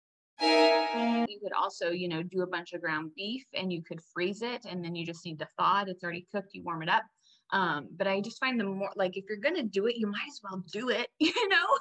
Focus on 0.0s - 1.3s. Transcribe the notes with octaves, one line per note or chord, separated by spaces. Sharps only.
D#4 A#4 E5 G#5
A#3